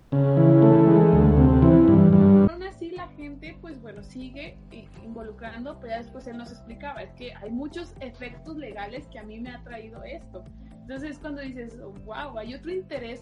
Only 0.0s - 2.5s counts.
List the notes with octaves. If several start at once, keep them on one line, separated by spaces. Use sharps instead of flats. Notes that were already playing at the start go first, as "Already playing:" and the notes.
C#3
E3
A3
G#3
D2
C3
E3
G2
G2